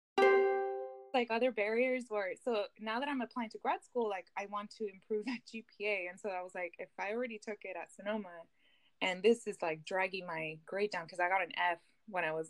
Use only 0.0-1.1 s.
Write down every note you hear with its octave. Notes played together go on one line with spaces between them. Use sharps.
G4 C5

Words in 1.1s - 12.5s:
like other barriers were so now that I'm applying to grad school, like I want to improve that GPA. And so I was like, if I already took it at Sonoma, and this is like dragging my grade down because I got an F when I was